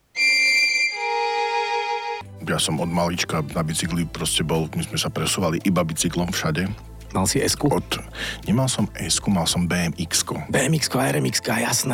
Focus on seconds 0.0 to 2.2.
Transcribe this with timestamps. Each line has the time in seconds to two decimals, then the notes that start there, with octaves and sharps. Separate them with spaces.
0.17 C7 D7
0.94 G#4 A#4